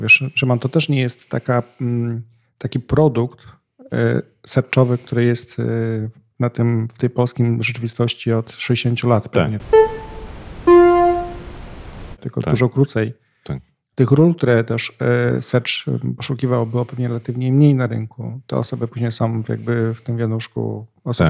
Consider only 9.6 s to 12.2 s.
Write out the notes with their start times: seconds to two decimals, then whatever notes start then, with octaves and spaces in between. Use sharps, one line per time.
9.73 A4
10.67 F4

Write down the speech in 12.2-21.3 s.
tylko tak. dużo krócej. Tych ról, które też e, Search poszukiwał, było pewnie relatywnie mniej na rynku. Te osoby później są jakby w tym wianuszku osób, tak.